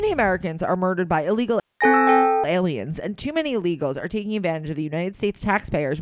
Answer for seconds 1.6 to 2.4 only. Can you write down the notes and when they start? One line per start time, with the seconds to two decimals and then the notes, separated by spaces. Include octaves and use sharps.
1.81 C4 A4 G#5 A#6
1.94 E6
2.07 A4 G5